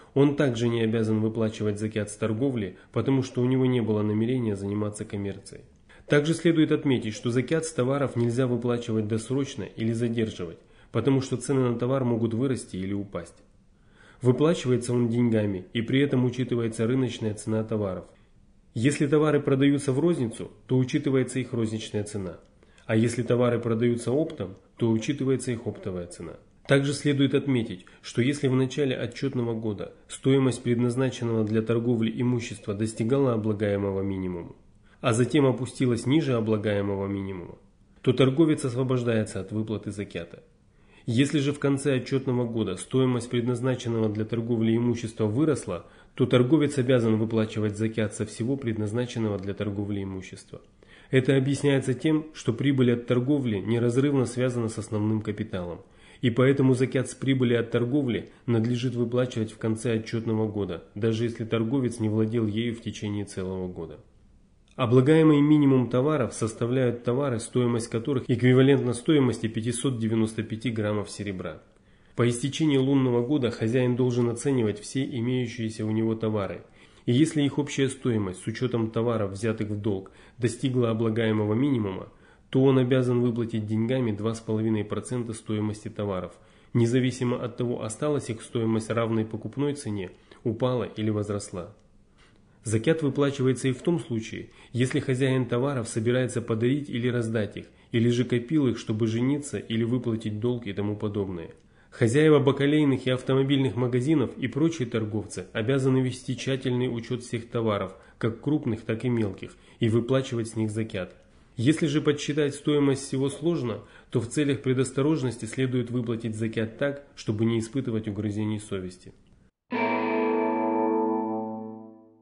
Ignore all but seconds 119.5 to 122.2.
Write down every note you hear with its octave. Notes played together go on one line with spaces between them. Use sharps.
A2 B3 A4 A#4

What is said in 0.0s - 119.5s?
он также не обязан выплачивать закят с торговли, потому что у него не было намерения заниматься коммерцией. Также следует отметить, что закят с товаров нельзя выплачивать досрочно или задерживать, потому что цены на товар могут вырасти или упасть. Выплачивается он деньгами и при этом учитывается рыночная цена товаров. Если товары продаются в розницу, то учитывается их розничная цена. А если товары продаются оптом, то учитывается их оптовая цена. Также следует отметить, что если в начале отчетного года стоимость предназначенного для торговли имущества достигала облагаемого минимума, а затем опустилась ниже облагаемого минимума, то торговец освобождается от выплаты закята. Если же в конце отчетного года стоимость предназначенного для торговли имущества выросла, то торговец обязан выплачивать закят со всего предназначенного для торговли имущества. Это объясняется тем, что прибыль от торговли неразрывно связана с основным капиталом, и поэтому закят с прибыли от торговли надлежит выплачивать в конце отчетного года, даже если торговец не владел ею в течение целого года. Облагаемый минимум товаров составляют товары, стоимость которых эквивалентна стоимости 595 граммов серебра. По истечении лунного года хозяин должен оценивать все имеющиеся у него товары. И если их общая стоимость с учетом товаров, взятых в долг, достигла облагаемого минимума, то он обязан выплатить деньгами 2,5% стоимости товаров, независимо от того, осталась их стоимость равной покупной цене, упала или возросла. Закят выплачивается и в том случае, если хозяин товаров собирается подарить или раздать их, или же копил их, чтобы жениться или выплатить долг и тому подобное. Хозяева бакалейных и автомобильных магазинов и прочие торговцы обязаны вести тщательный учет всех товаров, как крупных, так и мелких, и выплачивать с них закят. Если же подсчитать стоимость всего сложно, то в целях предосторожности следует выплатить закят так, чтобы не испытывать угрызений совести.